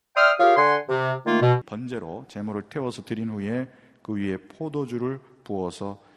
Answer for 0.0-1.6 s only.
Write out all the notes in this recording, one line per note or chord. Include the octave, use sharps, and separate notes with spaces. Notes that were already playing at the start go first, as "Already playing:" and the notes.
D5 E5 G5 C6 D#6 F6
F4 G4 G#4 A#4 C#5 F5
D3 F#5 G#5 C6
C3
D#3 A3 A#3 F4
B2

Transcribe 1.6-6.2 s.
번제로 제물을 태워서 드린 후에 그 위에 포도주를 부어서